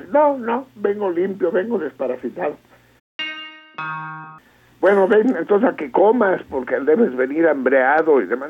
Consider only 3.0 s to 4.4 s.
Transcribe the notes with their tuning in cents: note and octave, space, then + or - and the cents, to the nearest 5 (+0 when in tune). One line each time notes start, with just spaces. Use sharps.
D#4 +0 A#5 +0
D#3 +10 G#5 +45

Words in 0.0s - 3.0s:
No, no, vengo limpio, vengo desparasitado.